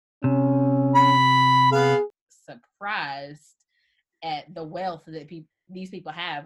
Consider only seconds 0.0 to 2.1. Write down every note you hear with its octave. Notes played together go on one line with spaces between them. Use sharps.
C3 C#4
B5
B3 G#4 F5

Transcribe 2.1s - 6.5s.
surprised at the wealth that peop these people have